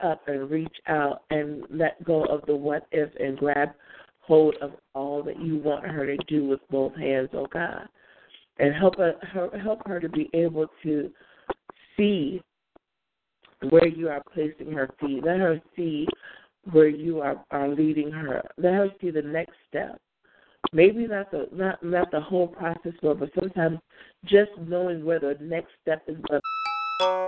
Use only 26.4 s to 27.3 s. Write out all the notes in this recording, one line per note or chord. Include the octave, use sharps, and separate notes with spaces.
E6
G#5
F#3 C#5 A#5 D6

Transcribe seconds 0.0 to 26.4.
up and reach out and let go of the what if and grab hold of all that you want her to do with both hands, oh God. And help her help her to be able to see where you are placing her feet. Let her see where you are, are leading her. Let her see the next step. Maybe not the not not the whole process, Lord, but sometimes just knowing where the next step is going